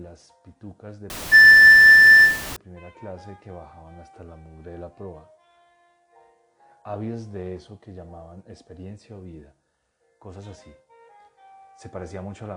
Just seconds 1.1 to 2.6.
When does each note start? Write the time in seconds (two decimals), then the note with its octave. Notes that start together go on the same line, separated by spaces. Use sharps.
1.31 A6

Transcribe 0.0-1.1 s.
las pitucas de